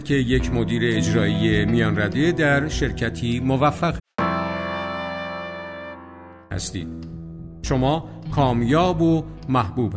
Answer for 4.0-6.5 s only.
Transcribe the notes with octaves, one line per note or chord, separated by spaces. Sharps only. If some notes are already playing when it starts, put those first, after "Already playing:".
C2 F2 C5 D5 E5